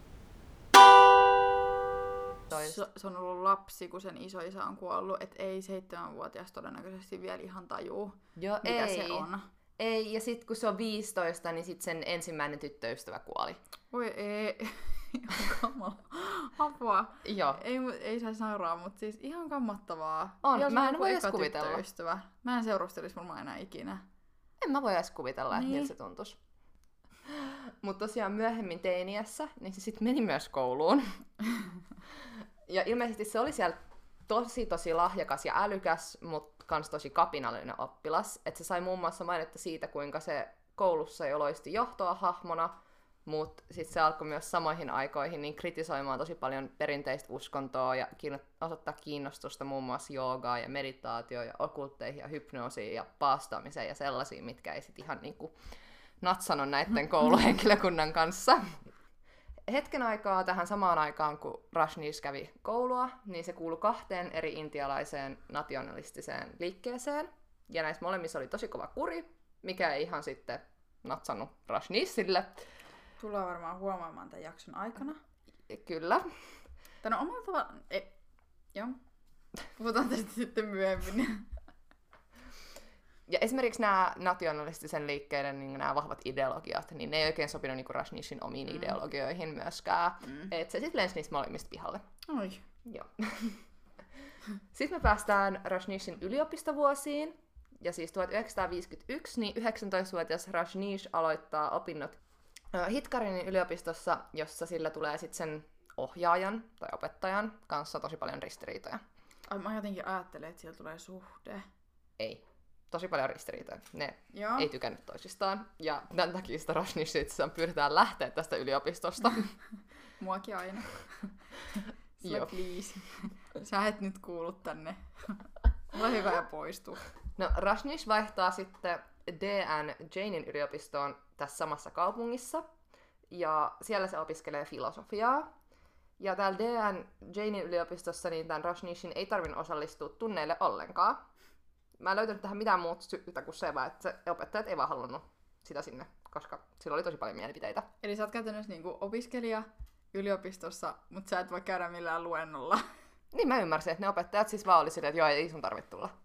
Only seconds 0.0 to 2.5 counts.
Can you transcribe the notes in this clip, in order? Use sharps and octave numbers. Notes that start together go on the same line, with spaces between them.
G4 B4 D6